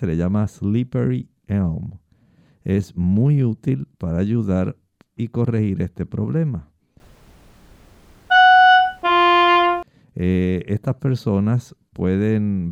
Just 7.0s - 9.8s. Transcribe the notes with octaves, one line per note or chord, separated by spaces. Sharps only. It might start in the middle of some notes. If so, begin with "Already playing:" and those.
F#5
F4